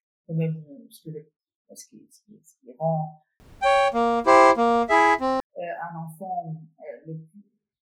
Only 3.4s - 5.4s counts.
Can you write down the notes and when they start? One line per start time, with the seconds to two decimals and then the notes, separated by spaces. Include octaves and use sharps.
3.62 C#5 G5
3.94 A#3
4.26 E4 G4 C5
4.57 A#3
4.89 E4 G#4 E5
5.20 C4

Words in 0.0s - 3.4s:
quand même euh, ce, que ce, qui, ce, qui, ce qui rend